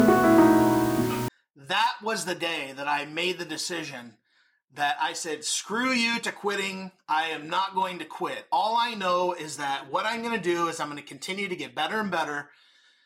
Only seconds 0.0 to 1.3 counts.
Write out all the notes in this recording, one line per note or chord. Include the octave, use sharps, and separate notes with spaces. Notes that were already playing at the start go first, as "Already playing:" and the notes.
Already playing: B2 G#3 A3 B3
F#4
E4
B2 D#4
B2